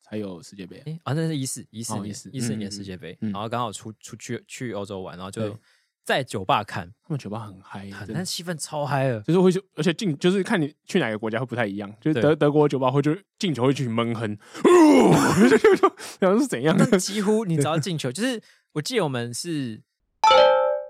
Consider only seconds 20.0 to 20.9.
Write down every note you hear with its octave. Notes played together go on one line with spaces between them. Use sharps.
C5 D5 G#5 A5 E6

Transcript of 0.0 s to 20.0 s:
才有世界杯，哎，啊，那是一四一四年一四年世界杯，然后刚好出出去去欧洲玩，然后就在酒吧看，他们酒吧很嗨，但气氛超嗨的，就是会去，而且进就是看你去哪个国家会不太一样，就是德德国酒吧会就进球会去闷哼，然后 是怎样？但几乎你只要进球，就是我记得我们是